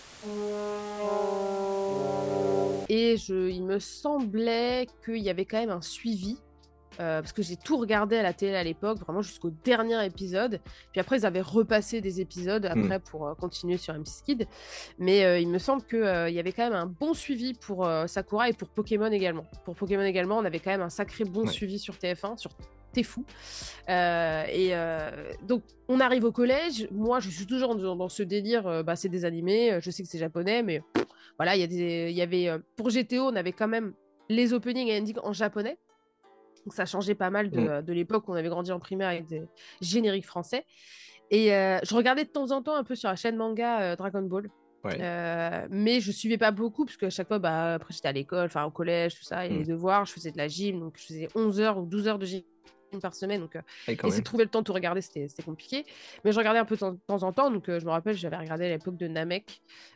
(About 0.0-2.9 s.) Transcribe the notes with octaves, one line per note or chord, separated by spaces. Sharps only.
G#3 G#4
G3
G2 C#3